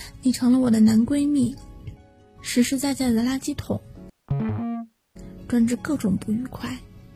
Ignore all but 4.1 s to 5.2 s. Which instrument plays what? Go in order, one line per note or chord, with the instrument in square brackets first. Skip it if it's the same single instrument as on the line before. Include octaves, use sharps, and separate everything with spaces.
[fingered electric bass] C#3
A3
G#2
A#3